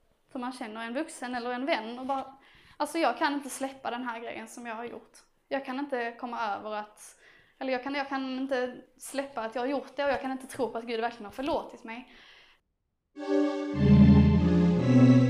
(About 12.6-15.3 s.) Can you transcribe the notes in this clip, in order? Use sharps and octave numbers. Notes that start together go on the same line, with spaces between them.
D4 G4 C#5
E2 C#3 G3 G#3 A5 C6
F3 D4 G#4
B2 B3 C4 C#5 E6 B6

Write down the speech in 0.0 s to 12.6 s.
som man känner, en vuxen eller en vän. Och bara, alltså jag kan inte släppa den här grejen som jag har gjort. Jag kan inte komma över att, eller jag kan, jag kan inte släppa att jag har gjort det och jag kan inte tro på att Gud verkligen har förlåtit mig.